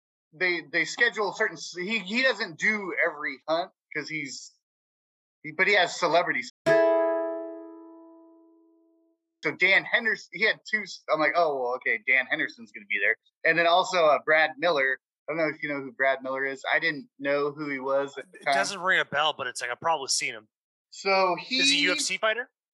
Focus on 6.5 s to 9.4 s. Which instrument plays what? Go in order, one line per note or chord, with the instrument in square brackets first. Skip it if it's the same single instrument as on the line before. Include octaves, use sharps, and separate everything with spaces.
[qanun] E4 G#4 A4